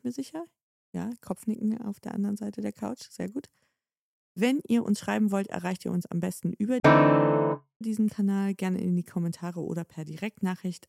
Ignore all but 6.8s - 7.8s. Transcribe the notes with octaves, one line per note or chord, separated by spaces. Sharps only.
D3 E3 A3 C4 D#4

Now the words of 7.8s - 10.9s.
diesen Kanal, gerne in die Kommentare oder per Direktnachricht.